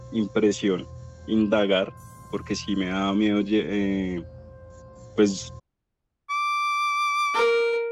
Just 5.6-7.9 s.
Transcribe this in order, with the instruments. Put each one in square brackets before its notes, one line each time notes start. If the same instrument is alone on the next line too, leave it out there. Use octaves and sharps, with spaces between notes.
[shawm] D6
[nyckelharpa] A#4